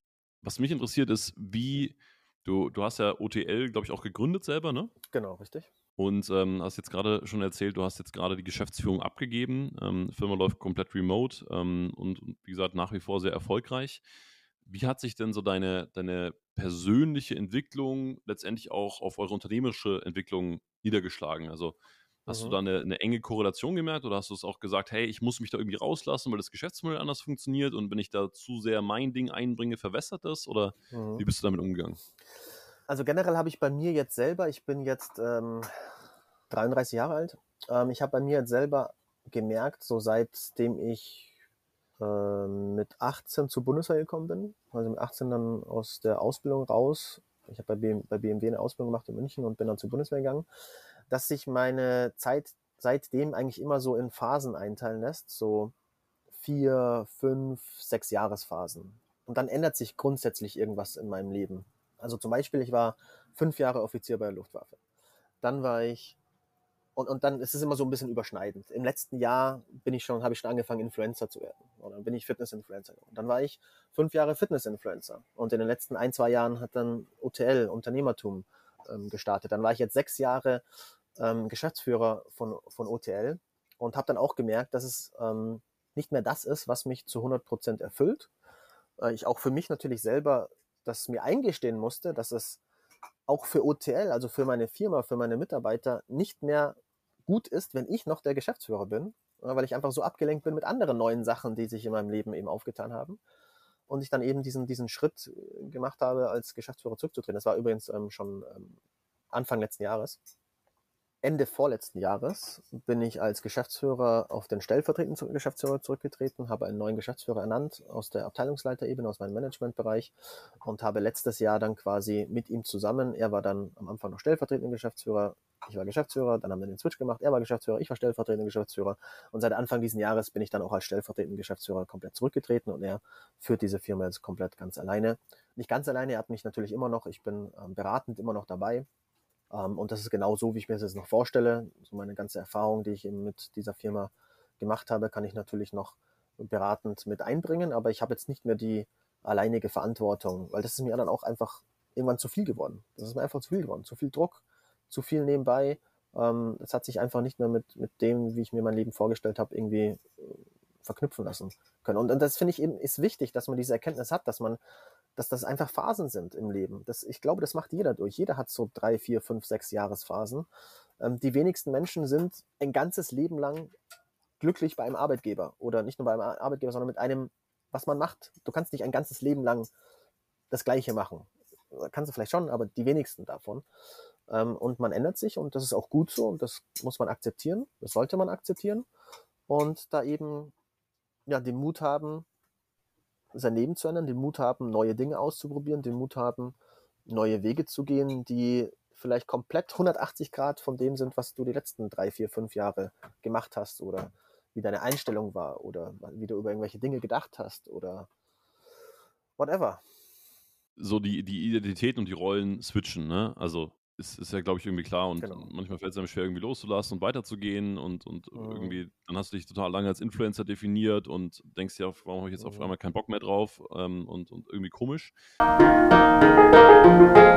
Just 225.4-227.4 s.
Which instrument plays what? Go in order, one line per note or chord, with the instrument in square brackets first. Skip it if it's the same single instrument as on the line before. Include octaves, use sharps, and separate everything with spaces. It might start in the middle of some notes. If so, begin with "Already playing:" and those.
Already playing: [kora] A#3 D#4
[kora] D#3 [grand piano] F4
[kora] A#3 D#4
[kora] D#3 [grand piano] G#4
[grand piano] G#4
[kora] A#3 D#4 [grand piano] A#4
[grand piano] G#4
[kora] F3 [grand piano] F4
[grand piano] F4
[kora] G#3 F4 [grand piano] G#4